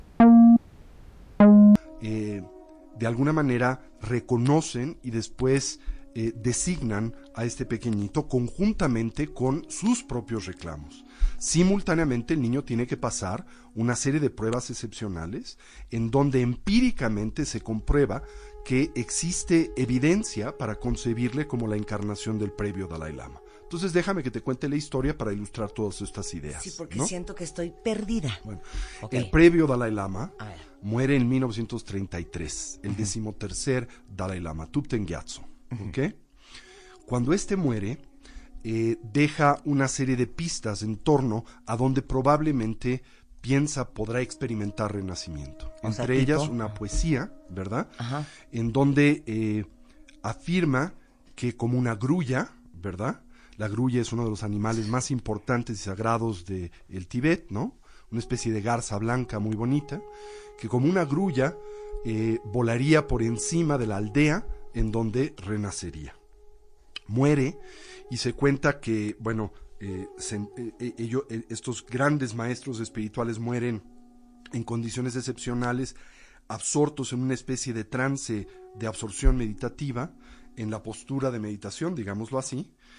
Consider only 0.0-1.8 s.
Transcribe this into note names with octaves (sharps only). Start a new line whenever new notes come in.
A#3
G#3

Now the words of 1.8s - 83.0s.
eh, de alguna manera reconocen y después eh, designan a este pequeñito conjuntamente con sus propios reclamos. Simultáneamente el niño tiene que pasar una serie de pruebas excepcionales en donde empíricamente se comprueba que existe evidencia para concebirle como la encarnación del previo Dalai Lama. Entonces déjame que te cuente la historia para ilustrar todas estas ideas. Sí, porque ¿no? siento que estoy perdida. Ok. El previo Dalai Lama muere en 1933, el decimotercer Dalai Lama, Tupten Gyatso. ¿ok? Cuando este muere, eh, deja una serie de pistas en torno a donde probablemente piensa podrá experimentar renacimiento. O sea, Entre ellas tipo- una poesía, ¿verdad? Ajá. En donde eh, afirma que como una grulla, ¿verdad? La grulla es uno de los animales más importantes y sagrados del Tíbet, ¿no? Una especie de garza blanca muy bonita, que como una grulla eh, volaría por encima de la aldea en donde renacería. Muere y se cuenta que, bueno, eh, se- eh, eh, estos grandes maestros espirituales mueren en condiciones excepcionales, absortos en una especie de trance de absorción meditativa, en la postura de meditación, digámoslo así,